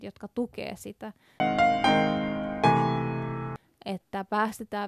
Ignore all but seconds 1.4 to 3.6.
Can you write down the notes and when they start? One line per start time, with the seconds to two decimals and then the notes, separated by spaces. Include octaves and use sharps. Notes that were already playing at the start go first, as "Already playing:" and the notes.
Already playing: D#3 G#3 C4 D#4 F5 F#5
1.59 F5
1.84 D#3 G#3 C4 D#4 G5
2.64 C3 E3 A3 G#5